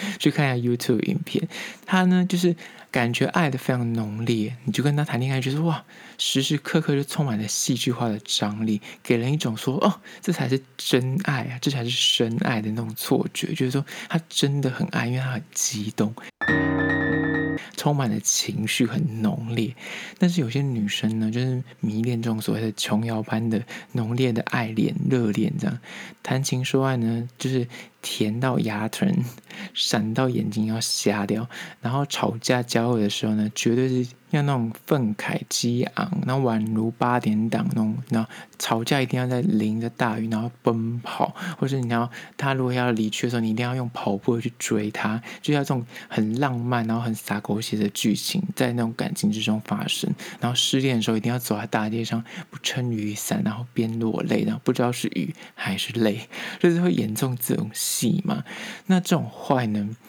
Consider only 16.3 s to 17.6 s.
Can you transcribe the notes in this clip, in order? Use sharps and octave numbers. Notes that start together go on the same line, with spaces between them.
A6
F#2 D#3 A#6
A6
A#6
A6
F#2 D#3 A#6
A6
A#6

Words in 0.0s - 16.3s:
去看一下 YouTube 影片。他呢，就是。感觉爱的非常浓烈，你就跟他谈恋爱，觉得哇，时时刻刻就充满了戏剧化的张力，给人一种说哦，这才是真爱啊，这才是深爱的那种错觉，就是说他真的很爱，因为他很激动，